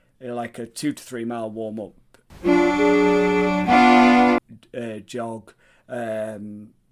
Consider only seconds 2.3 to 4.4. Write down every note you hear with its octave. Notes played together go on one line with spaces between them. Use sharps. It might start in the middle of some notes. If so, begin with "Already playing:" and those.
F#3 D4 F4
G#4
B3 D4 F4 F#5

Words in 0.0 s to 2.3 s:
uh, like a two to three mile warm up